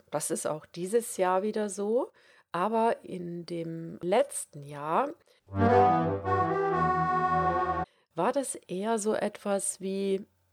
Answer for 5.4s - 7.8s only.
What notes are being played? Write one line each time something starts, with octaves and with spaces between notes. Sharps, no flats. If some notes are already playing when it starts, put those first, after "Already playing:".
G2
A#3
G2 B3
E3
G2
G2
F#4
E3
G4
E3
E2 F#4
E2
E2
E2
F3
E2